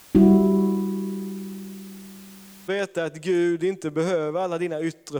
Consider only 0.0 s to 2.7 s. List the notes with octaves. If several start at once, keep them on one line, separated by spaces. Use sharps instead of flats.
G3 E4 F#4